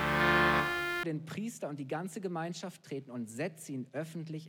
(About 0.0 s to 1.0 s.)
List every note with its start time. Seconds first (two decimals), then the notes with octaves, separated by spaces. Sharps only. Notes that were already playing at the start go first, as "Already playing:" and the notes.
Already playing: D2 D3 F3 A3
0.19 F4
0.53 F4